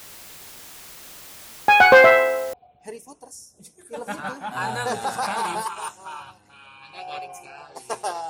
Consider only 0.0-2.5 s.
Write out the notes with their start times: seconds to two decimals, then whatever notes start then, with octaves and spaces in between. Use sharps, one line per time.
1.68 G#5
1.80 F#5
1.92 C5
2.04 E5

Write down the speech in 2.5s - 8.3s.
Harry Potters film itu. Anda lucu sekali. Garing sekali.